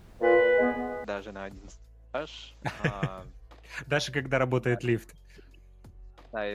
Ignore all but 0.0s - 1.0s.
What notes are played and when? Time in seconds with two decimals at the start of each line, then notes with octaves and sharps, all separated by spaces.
0.21 A#2 B4
0.58 G#3 B3